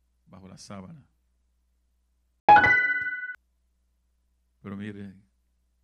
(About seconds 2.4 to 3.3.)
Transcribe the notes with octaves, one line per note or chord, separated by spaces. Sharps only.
G#5
F#6
B6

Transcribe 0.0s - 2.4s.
bajo la sábana.